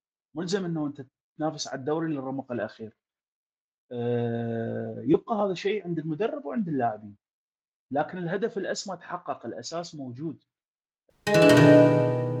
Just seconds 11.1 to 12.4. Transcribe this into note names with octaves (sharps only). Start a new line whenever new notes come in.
G#3
E3
D4
B2
D#3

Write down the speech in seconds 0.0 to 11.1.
ملزم إنه أنت تنافس على الدوري للرمق الأخير. يبقى هذا شيء عند المدرب وعند اللاعبين. لكن الهدف الاسمى تحقق الأساس موجود.